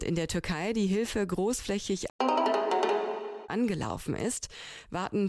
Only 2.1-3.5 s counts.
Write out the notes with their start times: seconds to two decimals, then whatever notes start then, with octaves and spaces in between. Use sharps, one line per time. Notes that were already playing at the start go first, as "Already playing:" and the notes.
2.20 C4
2.28 D#4
2.37 E4
2.46 A3
2.54 G#3
2.71 F#3
2.83 A3
2.89 G#3